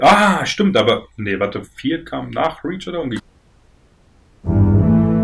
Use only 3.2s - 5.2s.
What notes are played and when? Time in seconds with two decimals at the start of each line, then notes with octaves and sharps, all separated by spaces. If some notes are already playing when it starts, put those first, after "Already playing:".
4.45 G#1 E2 G2
4.80 E3 A3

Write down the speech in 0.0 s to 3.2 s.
Ah, stimmt, aber nee, warte, vier kam nach Reach oder umgekehrt?